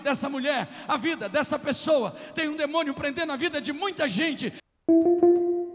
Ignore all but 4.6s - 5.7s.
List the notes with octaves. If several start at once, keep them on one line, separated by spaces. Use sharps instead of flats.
E4
F4
F4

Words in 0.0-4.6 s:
dessa mulher, a vida dessa pessoa, tem um demônio prendendo a vida de muita gente,